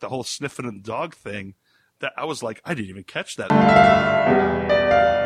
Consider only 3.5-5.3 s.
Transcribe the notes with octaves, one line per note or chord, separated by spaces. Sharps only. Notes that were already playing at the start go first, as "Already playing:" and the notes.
Already playing: G1 G2 D3 A3 A5
F5
E5
F5
E5
E2 B2 G3
D5
F5